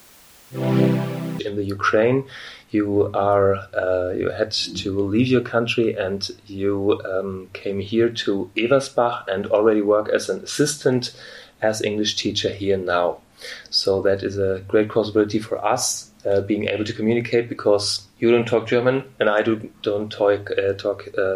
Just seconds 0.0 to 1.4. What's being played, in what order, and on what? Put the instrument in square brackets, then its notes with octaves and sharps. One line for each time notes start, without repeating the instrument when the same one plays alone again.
[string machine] C3 E3 G3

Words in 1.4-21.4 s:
in the Ukraine. You are uh, you had to leave your country and you um, came here to Ewersbach and already work as an assistant as English teacher here now. So that is a great possibility for us uh, being able to communicate because you don't talk German and I do, don't talk uh, talk uh,